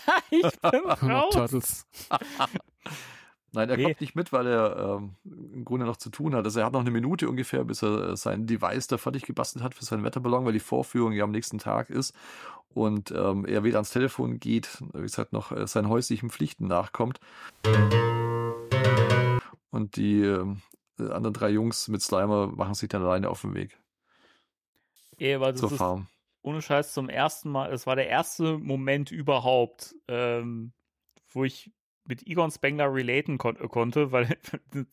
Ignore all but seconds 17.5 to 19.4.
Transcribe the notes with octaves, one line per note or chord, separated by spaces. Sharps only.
A2
G#2
A#2
C3
B2
A#2
B2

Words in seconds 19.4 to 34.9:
und die äh, anderen drei Jungs mit Slimer machen sich dann alleine auf den Weg aber das zur ist Farm. ohne Scheiß zum ersten Mal, es war der erste Moment überhaupt, ähm, wo ich mit Egon Spengler relaten kon konnte, weil